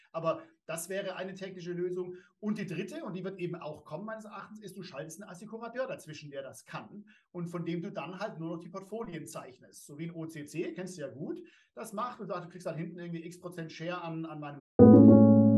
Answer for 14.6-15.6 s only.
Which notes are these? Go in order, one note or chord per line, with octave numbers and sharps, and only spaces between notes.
A2 G#3 B3
C#4
C#4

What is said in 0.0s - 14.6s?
Aber das wäre eine technische Lösung. Und die dritte, und die wird eben auch kommen, meines Erachtens, ist, du schaltest einen Assekurateur dazwischen, der das kann und von dem du dann halt nur noch die Portfolien zeichnest. So wie ein OCC, kennst du ja gut, das macht und sagt, du kriegst halt hinten irgendwie x Prozent Share an, an meinem